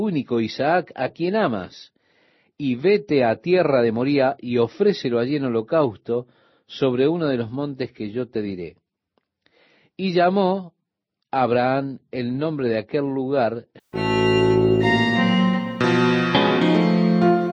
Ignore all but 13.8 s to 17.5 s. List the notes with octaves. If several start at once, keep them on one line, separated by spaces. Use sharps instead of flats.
A1 A3 F#4 F6
A#2 F5 A#5 A#6
F#3 C4
B2 F3
G#3 B3 C#4
F3 D#4
A3
F4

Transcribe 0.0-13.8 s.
único Isaac, a quien amas, y vete a tierra de Moría y ofrécelo allí en holocausto sobre uno de los montes que yo te diré. Y llamó Abraham el nombre de aquel lugar,